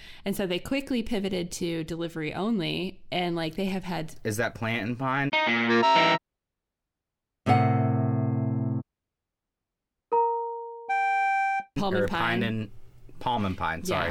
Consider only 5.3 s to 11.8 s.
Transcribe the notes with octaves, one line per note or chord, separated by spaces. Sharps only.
D#4
A#2
A#3 F4
E5 A#5
E3 D#4
A2 C3 A#4 C5 F#5
A#4 A#5
G5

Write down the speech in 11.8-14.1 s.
Palm or and pine. and palm and pine, sorry.